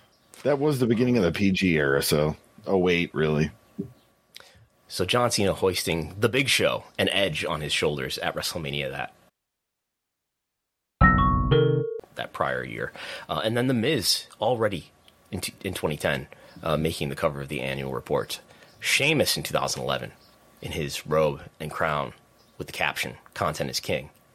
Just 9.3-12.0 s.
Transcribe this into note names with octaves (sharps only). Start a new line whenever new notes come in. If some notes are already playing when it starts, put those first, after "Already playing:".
F#1 B1 F2 E6 A#6
C#6
C3 D#3 A4 A#4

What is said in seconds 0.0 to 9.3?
That was the beginning of the PG era, so Oh wait, really? So John Cena hoisting the Big Show and Edge on his shoulders at WrestleMania that